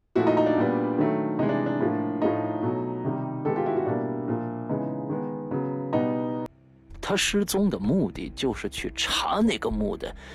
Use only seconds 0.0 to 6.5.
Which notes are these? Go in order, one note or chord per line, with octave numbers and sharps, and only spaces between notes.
A#2 F3 A3 E4 F#4
D#4
D#4
D4
A#2 G3 B3
D#3 F#3 A3
C3 E3 G#3 D#4
D4
D4
A2 F3 A#3
A2 F3 A3 D#4
B2 F#3 A3
C3 D#3 G3
D#3 G#3 B3 G4 A4
F4 G4
E4 F#4
E4 F#4
B2 G3 A#3 D4 E4
A#2 F3 A#3
C#3 E3 G#3 B3 D#4
D#3 G#3 B3
C#3 F#3 B3
B2 G3 B3 D#4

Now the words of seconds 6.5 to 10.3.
他失踪的目的就是去查那个墓的